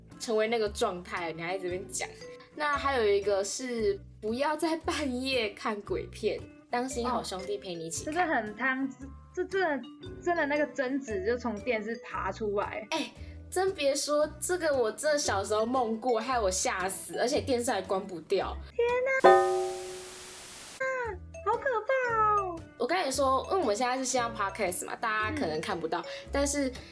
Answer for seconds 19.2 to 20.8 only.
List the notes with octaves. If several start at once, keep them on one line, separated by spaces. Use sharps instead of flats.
F#4 C#5 E5 G5 D#6